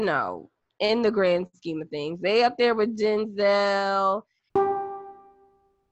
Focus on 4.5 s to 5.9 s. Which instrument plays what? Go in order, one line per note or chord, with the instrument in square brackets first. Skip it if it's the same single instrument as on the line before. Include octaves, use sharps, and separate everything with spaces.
[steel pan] G4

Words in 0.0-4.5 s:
know, in the grand scheme of things. They up there with Denzel